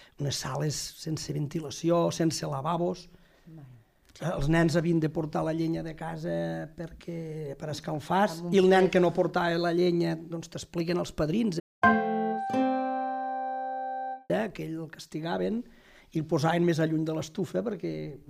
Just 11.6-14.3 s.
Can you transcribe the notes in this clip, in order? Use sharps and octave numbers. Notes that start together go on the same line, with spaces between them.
F3 A3 F5 G5 C6 G6
C4 D5